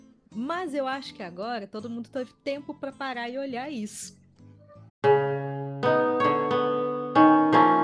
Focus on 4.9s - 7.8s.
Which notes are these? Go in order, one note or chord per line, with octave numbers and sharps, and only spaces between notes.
C#3
B3 D#4
D3 C#5
B3
D#3 C#4
F3 A#3 C#4 E4